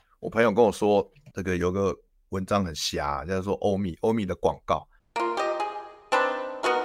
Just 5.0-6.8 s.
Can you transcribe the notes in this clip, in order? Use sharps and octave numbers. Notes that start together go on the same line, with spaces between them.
A#3 F4
G4 D#5
G#4
C4 D4 D#4 B4
B3 D#4 F#4 A#4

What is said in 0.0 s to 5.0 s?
我朋友跟我说，这个有个文章很瞎，叫做欧米欧米的广告。